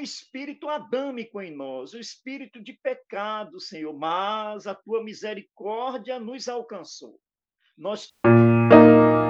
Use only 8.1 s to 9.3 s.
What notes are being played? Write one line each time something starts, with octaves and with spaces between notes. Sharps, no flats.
A#2
A#3 D#4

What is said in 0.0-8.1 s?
espírito adâmico em nós, o espírito de pecado, Senhor, mas a tua misericórdia nos alcançou. Nós